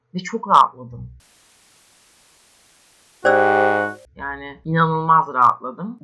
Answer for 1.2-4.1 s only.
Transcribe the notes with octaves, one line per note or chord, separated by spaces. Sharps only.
G#2 F#4 G4 C5 D5 E6